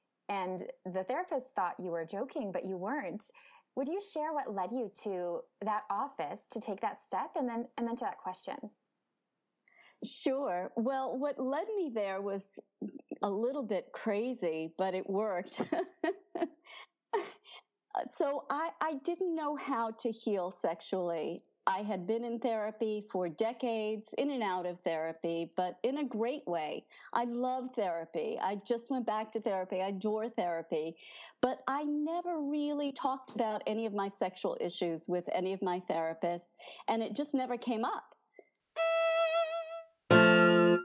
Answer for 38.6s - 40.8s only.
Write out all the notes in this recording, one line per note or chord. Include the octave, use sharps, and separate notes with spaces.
E5
F3 A3 F6